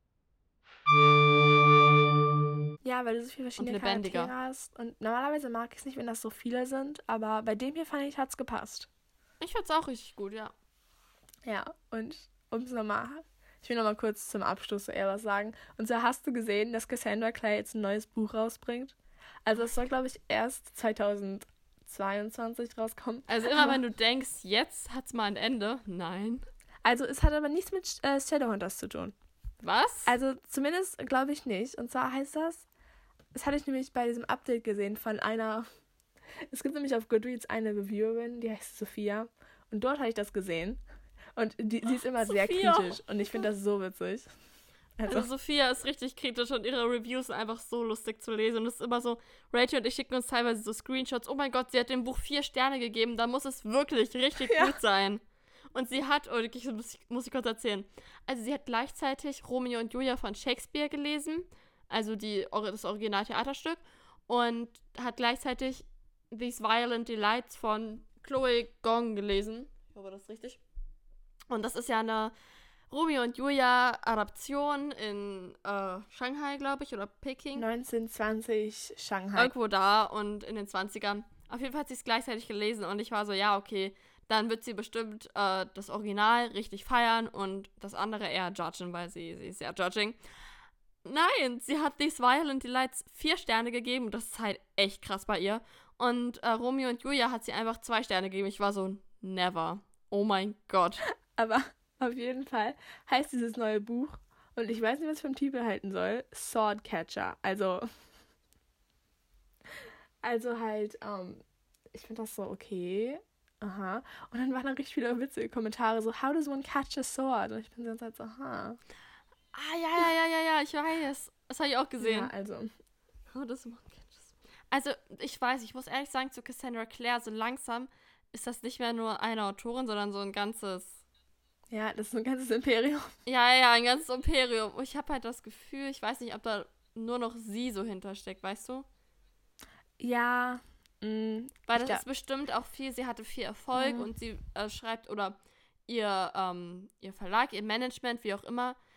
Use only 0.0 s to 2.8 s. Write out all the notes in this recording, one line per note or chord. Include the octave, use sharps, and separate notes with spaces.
D3 D6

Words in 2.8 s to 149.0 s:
Ja, weil du so viele verschiedene Und lebendiger. Charaktere hast. Und normalerweise mag ich es nicht, wenn das so viele sind, aber bei dem hier fand ich, hat's gepasst. Ich fand's auch richtig gut, ja. Ja, und um es nochmal, ich will nochmal kurz zum Abschluss eher was sagen. Und zwar hast du gesehen, dass Cassandra Clare jetzt ein neues Buch rausbringt. Also es soll, glaube ich, erst 2022 rauskommen. Also immer wenn du denkst, jetzt hat's mal ein Ende. Nein. Also es hat aber nichts mit äh, Shadowhunters zu tun. Was? Also zumindest glaube ich nicht. Und zwar heißt das, das hatte ich nämlich bei diesem Update gesehen von einer, es gibt nämlich auf Goodreads eine Reviewerin, die heißt Sophia. Und dort habe ich das gesehen. Und die, sie ist immer sehr Sophia. kritisch. Und ich finde das so witzig. Also, Also Sophia ist richtig kritisch und ihre Reviews sind einfach so lustig zu lesen. Und es ist immer so, Rachel und ich schicken uns teilweise so Screenshots. Oh mein Gott, sie hat dem Buch vier Sterne gegeben. Da muss es wirklich richtig Ja. gut sein. Und sie hat, oh, ich, muss, ich- muss ich kurz erzählen. Also sie hat gleichzeitig Romeo und Julia von Shakespeare gelesen. Also die, das Originaltheaterstück. Und hat gleichzeitig These Violent Delights von Chloe Gong gelesen. Ich hoffe, das ist richtig. Und das ist ja eine Romeo und Julia Adaption in äh, Shanghai, glaube ich, oder Peking. 1920 Shanghai. Irgendwo da und in den 20ern. Auf jeden Fall hat sie es gleichzeitig gelesen und ich war so, ja, okay, dann wird sie bestimmt äh, das Original richtig feiern und das andere eher judgen, weil sie, sie ist ja judging. Nein, sie hat These Violent Delights vier Sterne gegeben. Das ist halt echt krass bei ihr. Und äh, Romeo und Julia hat sie einfach zwei Sterne gegeben. Ich war so, never. Oh mein Gott. Aber auf jeden Fall heißt dieses neue Buch, und ich weiß nicht, was ich vom Titel halten soll, Swordcatcher. Also, also halt, ähm, ich finde das so okay. Aha. Und dann waren da richtig viele witzige Kommentare, so, how does one catch a sword? Und ich bin ganz halt so, aha. Ah, ja, ja, ja, ja, ja, ich weiß. Das habe ich auch gesehen. Ja, also. How does one catch a sword? Also, ich weiß, ich muss ehrlich sagen, zu Cassandra Clare, so langsam ist das nicht mehr nur eine Autorin, sondern so ein ganzes ja, das ist ein ganzes Imperium. Ja, ja, ein ganzes Imperium. Ich habe halt das Gefühl, ich weiß nicht, ob da nur noch sie so hintersteckt, weißt du? Ja. Mh, mm, Weil das ist bestimmt auch viel, sie hatte viel Erfolg mhm. und sie äh, schreibt oder ihr, ähm, ihr Verlag, ihr Management, wie auch immer,